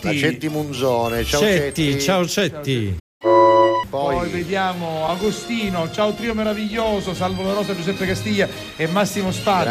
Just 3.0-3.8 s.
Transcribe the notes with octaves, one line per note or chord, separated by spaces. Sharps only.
A2 F4 B5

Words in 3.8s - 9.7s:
Poi, Poi vediamo Agostino, ciao trio meraviglioso, Salvo La Rosa, Giuseppe Castiglia e Massimo Spada.